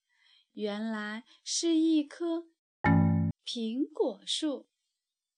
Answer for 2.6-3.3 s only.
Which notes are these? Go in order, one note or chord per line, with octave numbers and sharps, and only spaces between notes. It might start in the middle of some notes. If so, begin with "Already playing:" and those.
G2 E3 A3 C#4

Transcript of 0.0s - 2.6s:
原来是一棵。